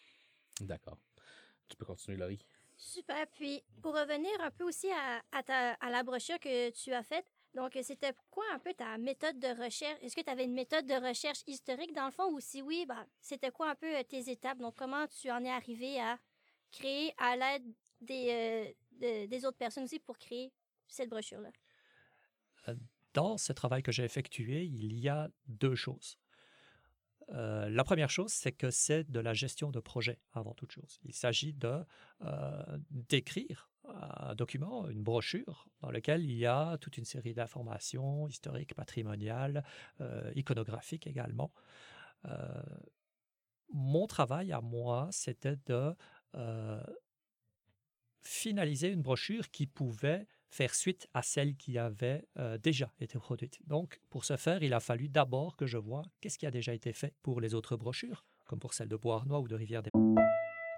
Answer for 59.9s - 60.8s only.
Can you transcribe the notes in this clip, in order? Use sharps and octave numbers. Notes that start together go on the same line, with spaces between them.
A2
E5